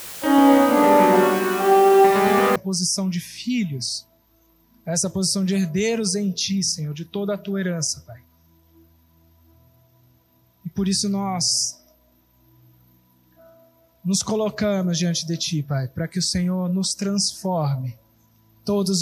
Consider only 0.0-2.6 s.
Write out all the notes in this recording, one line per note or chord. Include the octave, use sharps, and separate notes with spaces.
C#4 D#4
B3
B3
A#3 D4
G#3
G3
F#3
G3 F#4
G4
G3 G4
G#3
A#3
B3